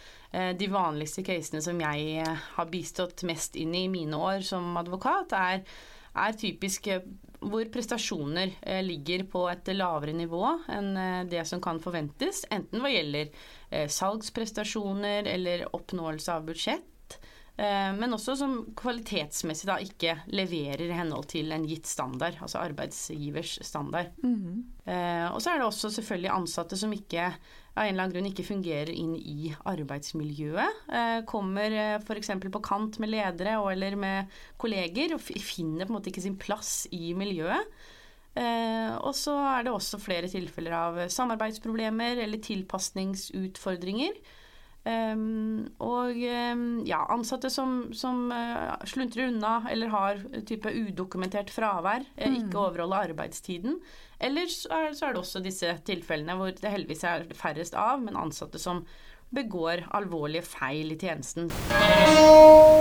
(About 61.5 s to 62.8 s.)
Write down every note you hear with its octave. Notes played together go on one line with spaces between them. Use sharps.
A#2
G#3
F#3
G3
D#4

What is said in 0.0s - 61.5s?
De vanligste casene som jeg har bistått mest inn i mine år som advokat, er er typisk hvor prestasjoner ligger på et lavere nivå enn det som kan forventes, enten hva gjelder salgsprestasjoner eller oppnåelse av budsjett. Men også som kvalitetsmessig da ikke leverer i henhold til en gitt standard, altså arbeidsgivers standard. Mm -hmm. Og så er det også selvfølgelig ansatte som ikke av en eller annen grunn ikke fungerer inn i arbeidsmiljøet. Eh, kommer eh, f.eks. på kant med ledere og eller med kolleger og finner på en måte ikke sin plass i miljøet. Eh, og så er det også flere tilfeller av samarbeidsproblemer eller tilpasningsutfordringer. Um, og um, ja, ansatte som, som uh, sluntrer unna eller har type udokumentert fravær, mm. ikke overholder arbeidstiden. Eller så er, så er, det også disse tilfellene hvor det heldigvis er færrest av, men ansatte som begår alvorlige feil i tjenesten.